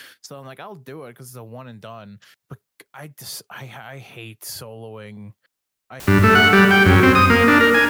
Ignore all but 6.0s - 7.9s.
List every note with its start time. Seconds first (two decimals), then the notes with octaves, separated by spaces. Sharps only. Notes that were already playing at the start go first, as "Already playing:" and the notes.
6.07 G2
6.23 A3
6.35 F#5
6.53 G3
6.71 G5
6.86 F#2
7.03 C4
7.15 D#6
7.30 A#3
7.48 D4
7.60 A#4
7.74 G#5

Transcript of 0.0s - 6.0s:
So I'm like, I'll do it because it's a one and done. But I just I I hate soloing. I